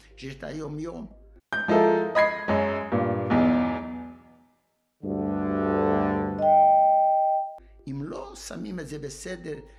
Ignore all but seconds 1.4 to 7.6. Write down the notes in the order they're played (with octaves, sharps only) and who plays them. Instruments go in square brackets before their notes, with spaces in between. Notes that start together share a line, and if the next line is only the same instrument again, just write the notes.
[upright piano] G6
F3 G#3 E4 A4 A#4
D#5 B5 G#6 C7
F#2 F#3 G#3
G2 A#2
B1 E2
[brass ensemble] D2 G2 D3
[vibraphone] D#5 G5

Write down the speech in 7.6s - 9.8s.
אם לא שמים את זה בסדר,